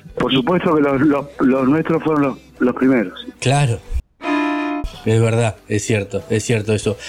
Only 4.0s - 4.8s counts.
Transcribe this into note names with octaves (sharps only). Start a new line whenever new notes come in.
D4 E4 F4 D#5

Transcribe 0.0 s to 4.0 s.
Por supuesto que los, nuestros fueron los, los primeros. Claro,